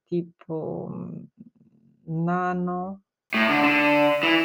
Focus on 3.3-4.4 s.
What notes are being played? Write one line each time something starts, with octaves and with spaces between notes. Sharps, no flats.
A2
D3
D3
E3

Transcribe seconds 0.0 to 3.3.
tip, um, nano,